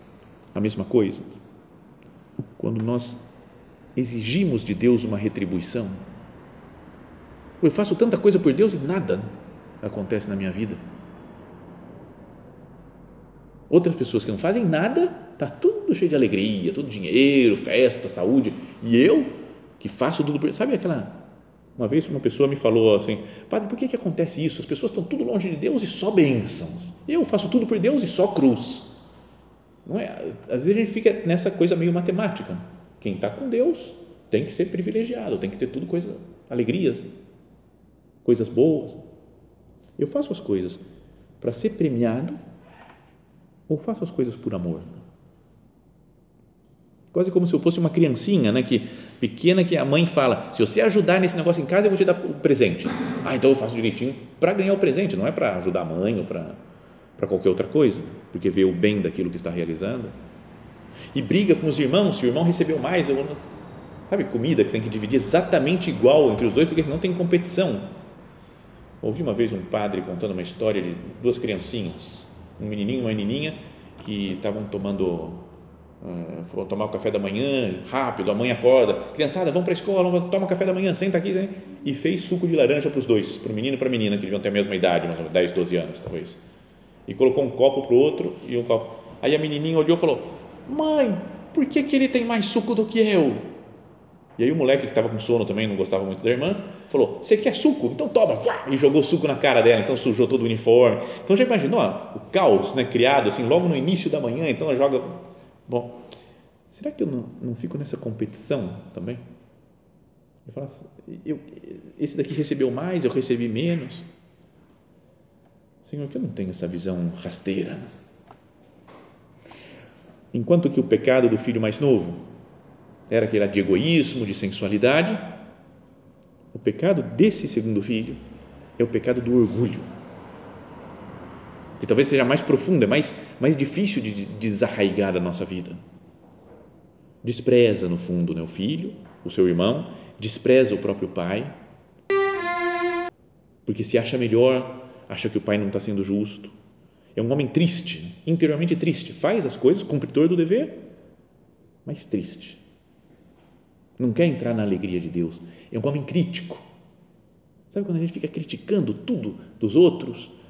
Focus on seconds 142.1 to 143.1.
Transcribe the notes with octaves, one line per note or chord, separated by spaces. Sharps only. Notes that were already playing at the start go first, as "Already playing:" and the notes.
Already playing: G4
F4